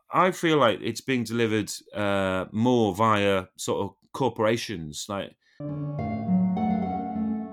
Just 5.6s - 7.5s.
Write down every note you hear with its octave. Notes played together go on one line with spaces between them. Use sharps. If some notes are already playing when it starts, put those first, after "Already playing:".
Already playing: D3 D5
C#4
A2 F5
F#3
A3 F#5
F5
C#4 F#5
A3